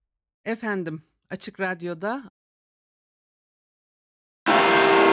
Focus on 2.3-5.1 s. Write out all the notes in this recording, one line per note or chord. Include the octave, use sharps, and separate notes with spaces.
E4 G4 A#4 F5